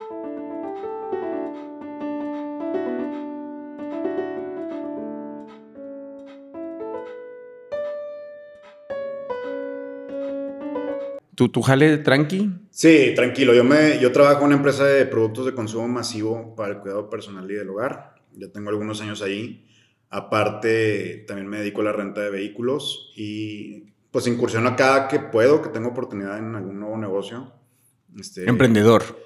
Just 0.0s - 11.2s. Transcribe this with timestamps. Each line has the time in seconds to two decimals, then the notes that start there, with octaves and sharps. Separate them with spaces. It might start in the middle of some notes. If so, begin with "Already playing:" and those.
Already playing: A4
0.10 E4
0.24 D4
0.37 D4
0.50 E4
0.63 G4
0.83 A4
1.02 G4
1.12 F#4
1.22 E4
1.32 D4
1.81 D4
2.01 D4
2.20 D4
2.60 E4
2.74 F#4
2.86 B3
2.99 D4
3.79 D4
3.92 E4
4.04 F#4
4.17 F#4
4.37 F#4
4.57 E4
4.71 D4
4.84 D4
4.97 A3
5.75 C#4
6.54 E4
6.80 A4
6.94 B4
7.72 D5
8.90 C#5
9.30 B4
9.44 C#4
10.09 C#4
10.29 C#4
10.48 C#4
10.61 D4
10.75 B4
10.88 C#5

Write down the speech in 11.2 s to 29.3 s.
¿Tu, tu jale tranqui? Sí, tranquilo. Yo, me, yo trabajo en una empresa de productos de consumo masivo para el cuidado personal y del hogar. Ya tengo algunos años ahí. Aparte, también me dedico a la renta de vehículos y pues incursiono cada que puedo, que tengo oportunidad en algún nuevo negocio. Este, Emprendedor.